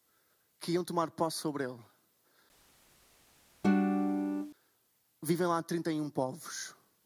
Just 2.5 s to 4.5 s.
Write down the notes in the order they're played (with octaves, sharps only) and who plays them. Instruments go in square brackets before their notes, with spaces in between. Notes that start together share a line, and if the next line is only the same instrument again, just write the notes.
[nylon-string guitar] G3 D4 F#4 F#5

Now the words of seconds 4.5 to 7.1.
Vivem lá 31 povos,